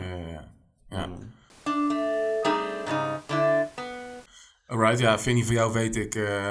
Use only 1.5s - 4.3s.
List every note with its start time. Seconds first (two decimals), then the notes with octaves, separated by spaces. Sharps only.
1.66 D4
1.90 A3
2.45 G3 A3 C4 D4 D#4 G#4
2.86 G#2 C#3 G3 D#4
3.29 D3 D4 E4
3.78 B3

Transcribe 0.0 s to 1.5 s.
Ja, ja, ja.